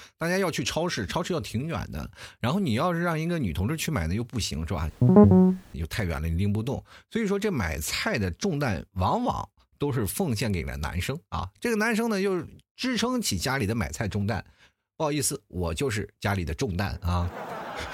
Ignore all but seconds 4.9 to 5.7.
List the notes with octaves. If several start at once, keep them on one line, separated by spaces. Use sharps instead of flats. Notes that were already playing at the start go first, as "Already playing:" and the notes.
B2
F#3
G#3
G2
F#3